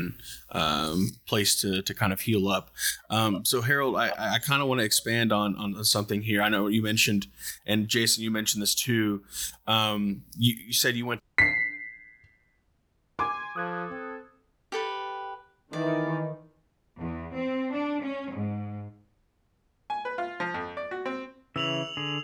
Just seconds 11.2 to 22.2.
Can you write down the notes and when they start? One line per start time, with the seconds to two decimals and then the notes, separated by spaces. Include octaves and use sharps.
11.38 B6 C7
13.19 G#5 C6 D6
13.56 F3 A4 D#6 F#6 G#6
13.91 C4
14.72 G4 A4 B4
15.73 D#3 E3 D5
16.99 E2
17.34 C4
17.73 D4
18.02 C#4
18.33 G#2
19.90 G#5
20.05 B4
20.18 F4
20.40 F3
20.54 F2
20.77 D5
20.91 F#4
21.06 C4
21.56 C#3 E3 E5 E6 F7 F#7
21.97 D3 G#4